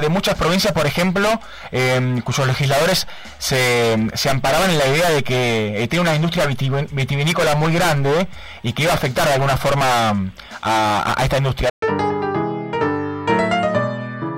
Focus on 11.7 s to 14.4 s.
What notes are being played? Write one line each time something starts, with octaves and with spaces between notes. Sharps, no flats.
A4
G2 D3 G3 A#4
G#4
G#4
G4
C3 E3 G#3 G#4
A#4
G2 D3 G3 A4
A2 F#3 A3 A#4
E5
F5
D#5
B2 G#3 D5
C#3 E3